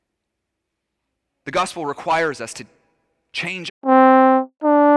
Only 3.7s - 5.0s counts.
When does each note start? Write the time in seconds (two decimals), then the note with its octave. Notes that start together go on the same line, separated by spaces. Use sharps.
3.86 C4
4.64 D4